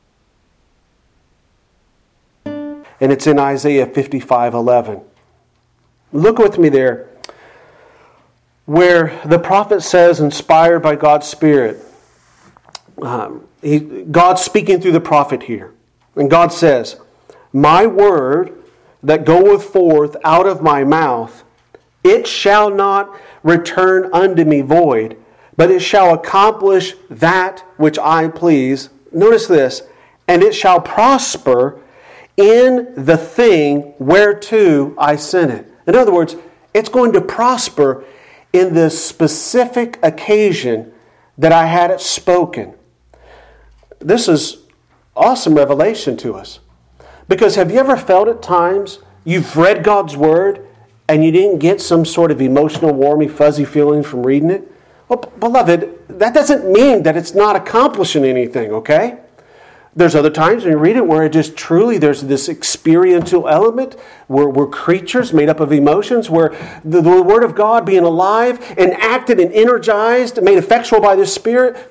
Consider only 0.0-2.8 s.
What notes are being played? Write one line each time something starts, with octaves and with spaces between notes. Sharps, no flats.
D4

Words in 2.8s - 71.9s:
and it's in Isaiah 55 11. Look with me there, where the prophet says, inspired by God's Spirit, um, he, God's speaking through the prophet here. And God says, My word that goeth forth out of my mouth, it shall not return unto me void, but it shall accomplish that which I please. Notice this, and it shall prosper in the thing whereto I sent it. In other words, it's going to prosper in the specific occasion that I had it spoken. This is awesome revelation to us. Because have you ever felt at times you've read God's Word and you didn't get some sort of emotional, warmy, fuzzy feeling from reading it? Well, beloved, that doesn't mean that it's not accomplishing anything, okay? There's other times when you read it where it just truly there's this experiential element where we're creatures made up of emotions, where the, the Word of God being alive and acted and energized, made effectual by the Spirit,